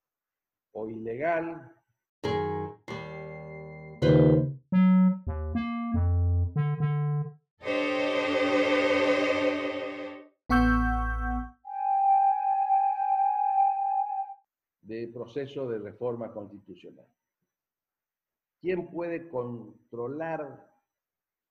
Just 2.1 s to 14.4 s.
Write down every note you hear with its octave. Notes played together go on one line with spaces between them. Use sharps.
F#2 D#3 G#4
D#2 G3 C7
D#2 C#3 F4 B4 C5
F#3
D#2
A#3
F2
D3
D3
D4 G4 A4 C5 C#5 D#5
A1 B3 F#5 C#6 E6 G6
G5 G#5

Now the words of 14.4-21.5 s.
de proceso de reforma constitucional. ¿Quién puede controlar